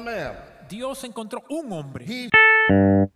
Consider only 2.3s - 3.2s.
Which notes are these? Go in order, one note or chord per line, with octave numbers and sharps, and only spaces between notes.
A4
G2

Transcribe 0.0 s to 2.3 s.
man. Dios encontró un hombre. He